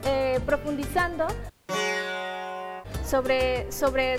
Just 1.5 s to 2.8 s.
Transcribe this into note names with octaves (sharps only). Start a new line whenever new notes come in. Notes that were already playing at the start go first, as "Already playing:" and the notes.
F#3 G#3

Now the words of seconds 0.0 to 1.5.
eh, profundizando